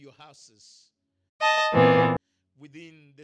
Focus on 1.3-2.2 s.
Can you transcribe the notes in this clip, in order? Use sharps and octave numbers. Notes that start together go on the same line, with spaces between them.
D#5 A5
A#2 E3 B3 C4